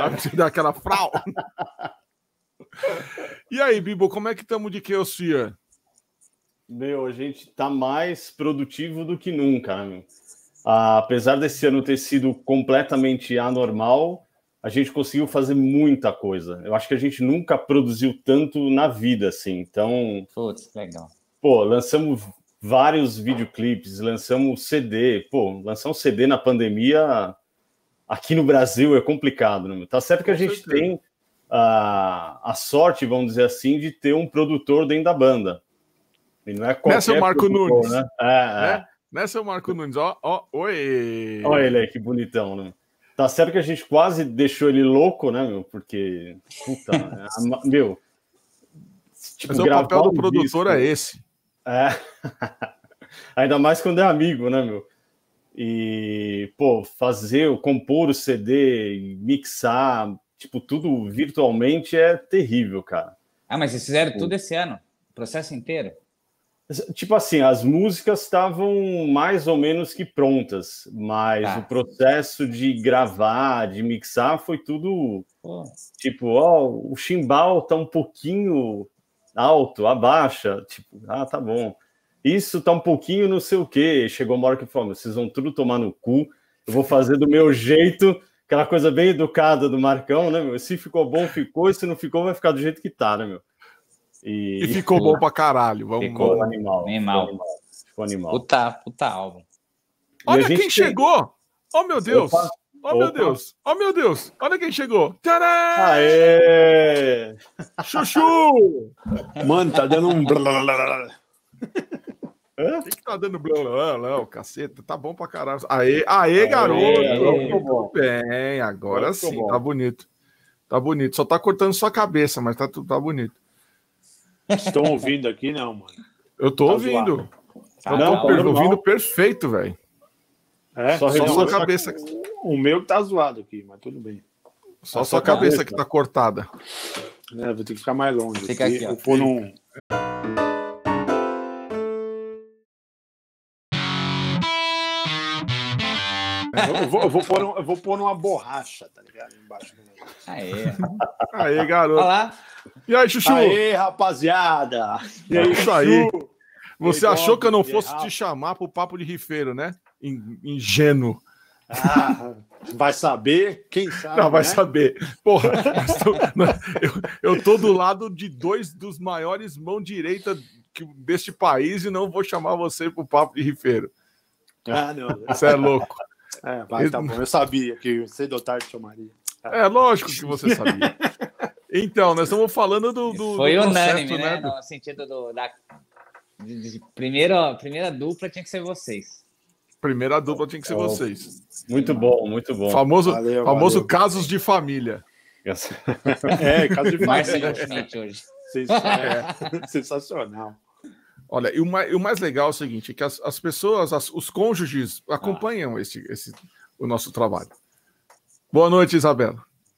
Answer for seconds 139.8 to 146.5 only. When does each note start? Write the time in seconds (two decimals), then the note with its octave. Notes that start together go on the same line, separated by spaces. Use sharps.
139.90 B1 B4 F5
140.24 A2
140.37 G#3 D4 B4 D5 A5 D#6
140.85 C2 G2 C#3 A5 A#5 C#6
141.07 C4 F4 G4 A4 B4 E5
141.70 A3 A4
143.74 C#3 F#3
144.42 E4
145.05 D#3
145.49 B2
145.79 A3 C4
145.94 D4 G5